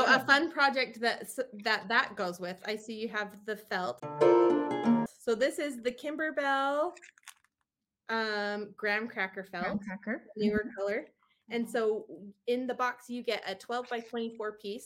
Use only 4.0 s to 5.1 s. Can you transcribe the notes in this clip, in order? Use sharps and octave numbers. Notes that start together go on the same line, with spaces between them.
D3
E4 F4 A4 A#4 C5 D5
D4
G#4
D#2 A#3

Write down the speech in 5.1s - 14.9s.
So this is the Kimberbell um graham cracker Graham felt, cracker. newer color. And so in the box you get a 12 by 24 piece.